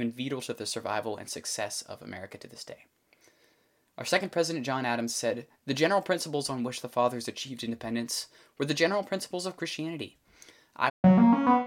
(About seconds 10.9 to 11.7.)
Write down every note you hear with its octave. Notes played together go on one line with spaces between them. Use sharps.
F#3
A#3
C#4
B3